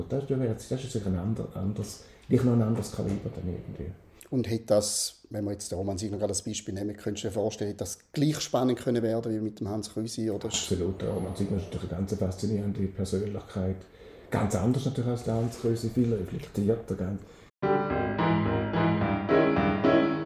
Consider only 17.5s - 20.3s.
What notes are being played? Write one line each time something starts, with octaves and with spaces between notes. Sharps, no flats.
D3 G3
G#1
G#2 E3
G#1
G#2 E3
G2
D#3 G#3 C#4 E4
G2
D#3 G#3 C#4 E4